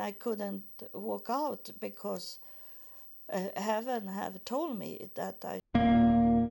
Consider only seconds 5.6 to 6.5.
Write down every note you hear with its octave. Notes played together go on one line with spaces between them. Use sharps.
D#1 A#2 A#3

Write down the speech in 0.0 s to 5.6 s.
I couldn't walk out because uh, heaven have told me that I